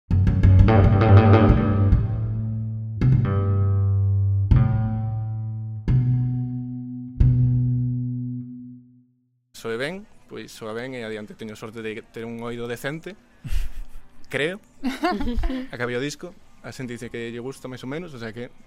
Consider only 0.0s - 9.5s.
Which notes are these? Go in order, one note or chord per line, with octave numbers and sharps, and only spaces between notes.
F#2
F#2
F#2
G2
A2
G2
A2
G2
A2
G2
A2
G2
A2
G2
A2
G2
A2
B2
A2
G2
B2
A2
B2
B2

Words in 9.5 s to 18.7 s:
soe ben pois soa ben e adiante teño sorte de ter un oído decente creo acabei o disco a xente dice que lle gusta máis ou menos, o sea que